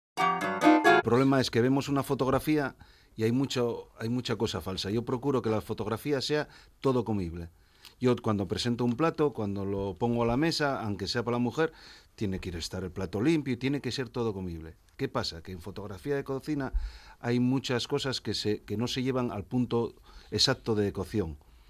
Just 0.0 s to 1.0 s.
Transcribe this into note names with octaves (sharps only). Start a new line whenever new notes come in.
F2 G4 F#5 A#5
G2 F#3
B3 D4 D#4 F4
E2 A2 F4 F#4 G#4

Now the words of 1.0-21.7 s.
problema es que vemos una fotografía y hay mucho hay mucha cosa falsa. Yo procuro que la fotografía sea todo comible. Yo cuando presento un plato, cuando lo pongo a la mesa, aunque sea para la mujer, tiene que estar el plato limpio y tiene que ser todo comible. ¿Qué pasa? Que en fotografía de cocina hay muchas cosas que, se, que no se llevan al punto exacto de cocción.